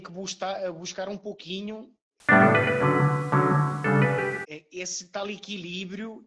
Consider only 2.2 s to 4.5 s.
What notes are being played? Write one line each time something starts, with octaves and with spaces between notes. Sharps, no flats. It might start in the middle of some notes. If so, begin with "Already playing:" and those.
A2 G3 B3 D4
A4
B4
B4
D3 F#3 C#4
D3 F#3 C#4
C#3 G3 D4 A4
B4
G4